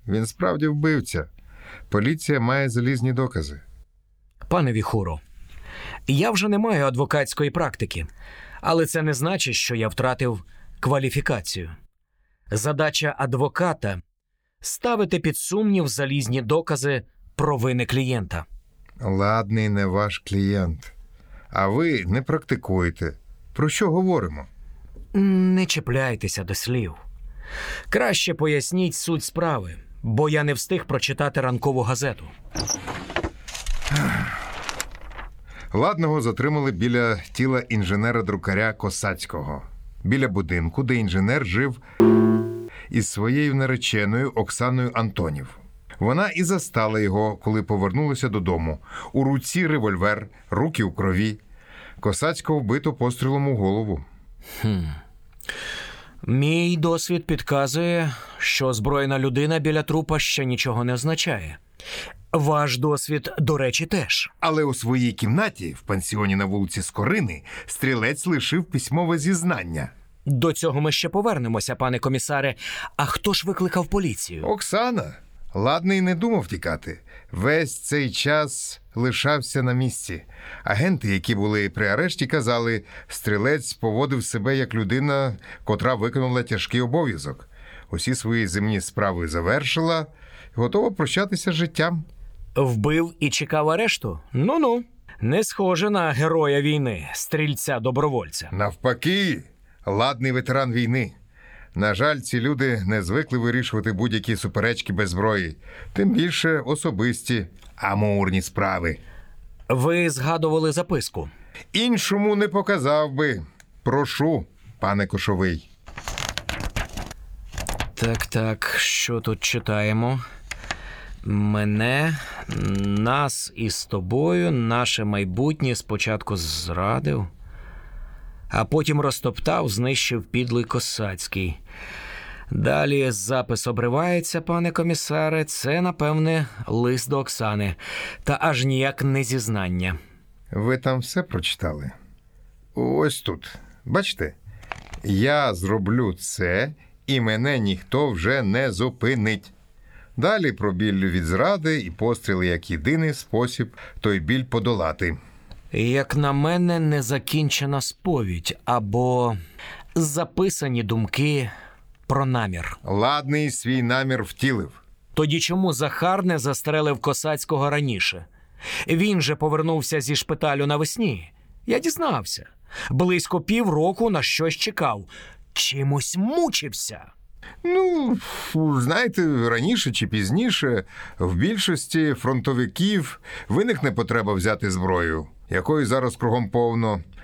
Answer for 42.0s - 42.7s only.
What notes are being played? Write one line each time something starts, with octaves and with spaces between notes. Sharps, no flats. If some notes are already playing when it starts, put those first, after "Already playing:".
Already playing: A2 F4 G4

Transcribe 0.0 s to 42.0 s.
Він справді вбивця. Поліція має залізні докази. Пане Віхуро, я вже не маю адвокатської практики, але це не значить, що я втратив кваліфікацію. Задача адвоката ставити під сумнів залізні докази провини клієнта. Ладний не ваш клієнт. А ви не практикуєте. Про що говоримо? Не чіпляйтеся до слів. Краще поясніть суть справи, бо я не встиг прочитати ранкову газету. Ладного затримали біля тіла інженера-друкаря Косацького, біля будинку, де інженер жив